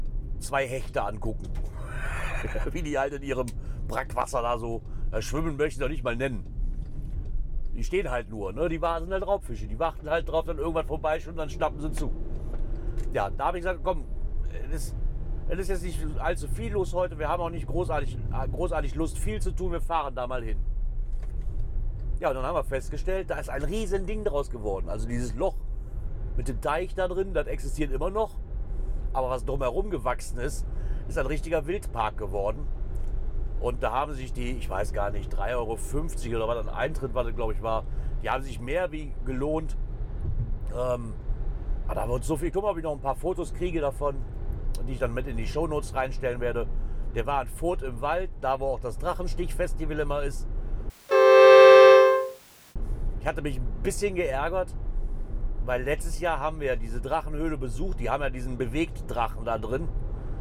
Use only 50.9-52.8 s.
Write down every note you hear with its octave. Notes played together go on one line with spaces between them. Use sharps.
G4 A4 C5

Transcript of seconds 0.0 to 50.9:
zwei Hechte angucken. Wie die halt in ihrem Brackwasser da so äh, schwimmen möchten, doch nicht mal nennen. Die stehen halt nur, ne? Die sind halt Raubfische. Die warten halt drauf, dann irgendwann vorbei und dann schnappen sie zu. Ja, da habe ich gesagt, komm, es ist, jetzt nicht allzu viel los heute. Wir haben auch nicht großartig, großartig Lust, viel zu tun. Wir fahren da mal hin. Ja, und dann haben wir festgestellt, da ist ein riesen Ding draus geworden. Also dieses Loch mit dem Teich da drin, das existiert immer noch. Aber was drumherum gewachsen ist, ist ein richtiger Wildpark geworden. Und da haben sich die, ich weiß gar nicht, 3,50 Euro oder was ein Eintritt, was glaube ich war, die haben sich mehr wie gelohnt. Ähm, aber da wird so viel. Guck mal, ob ich noch ein paar Fotos kriege davon, die ich dann mit in die Shownotes reinstellen werde. Der war in Furt im Wald, da wo auch das Drachenstich-Festival immer ist.